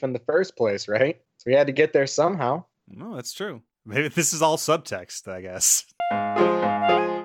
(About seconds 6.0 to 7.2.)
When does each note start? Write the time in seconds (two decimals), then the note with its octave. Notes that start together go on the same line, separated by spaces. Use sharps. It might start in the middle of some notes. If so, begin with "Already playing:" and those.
Already playing: F5
6.11 G#2
6.36 F3 G#3 F4 G#4
6.62 G#2 F5
6.81 F5
6.88 F3 G#3 F4 G#4
6.98 G#5